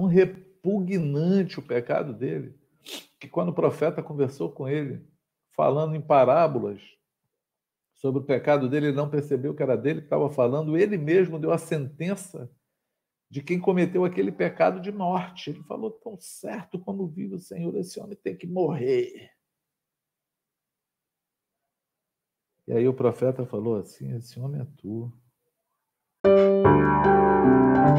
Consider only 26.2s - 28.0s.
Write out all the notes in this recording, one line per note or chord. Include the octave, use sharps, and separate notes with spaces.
G3 D5
D2
G3 G5
C3
G5
D3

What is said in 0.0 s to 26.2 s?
repugnante o pecado dele, que quando o profeta conversou com ele, falando em parábolas sobre o pecado dele, ele não percebeu que era dele que estava falando, ele mesmo deu a sentença de quem cometeu aquele pecado de morte. Ele falou: tão certo como vive o Senhor, esse homem tem que morrer. E aí o profeta falou assim: esse homem é tu.